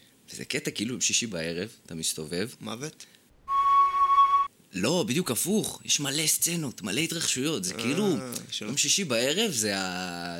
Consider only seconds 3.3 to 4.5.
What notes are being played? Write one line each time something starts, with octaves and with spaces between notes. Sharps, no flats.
C#6